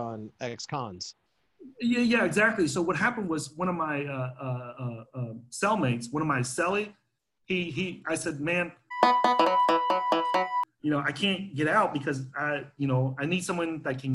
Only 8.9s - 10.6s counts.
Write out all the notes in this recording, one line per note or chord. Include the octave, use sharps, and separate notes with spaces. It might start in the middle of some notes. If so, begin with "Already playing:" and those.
Already playing: B5
B3
B3
E3
F#3
E3
F#3
E3
F#3 B5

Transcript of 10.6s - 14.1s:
you know, I can't get out because I, you know, I need someone that can